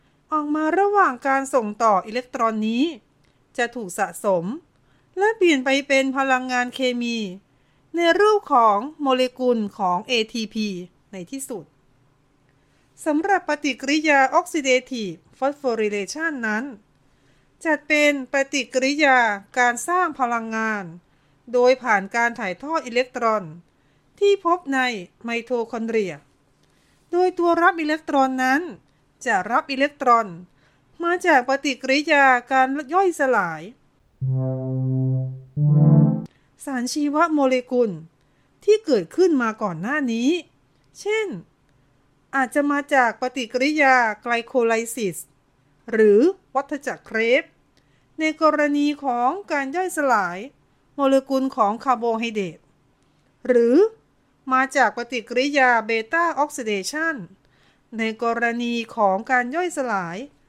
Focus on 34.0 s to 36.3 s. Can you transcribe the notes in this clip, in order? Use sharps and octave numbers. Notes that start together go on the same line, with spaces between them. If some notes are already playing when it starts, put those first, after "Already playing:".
C3
D3
E3
A3
A3
C4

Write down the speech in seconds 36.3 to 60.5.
สารชีวโมเลกุลที่เกิดขึ้นมาก่อนหน้านี้เช่นอาจจะมาจากปฏิกิริยาไกลโคไลซิสหรือวัฏจักรเครปในกรณีของการย่อยสลายโมเลกุลของคาร์โบไฮเดรตหรือ มาจากปฏิกิริยา beta oxidation ในกรณีของการย่อยสลาย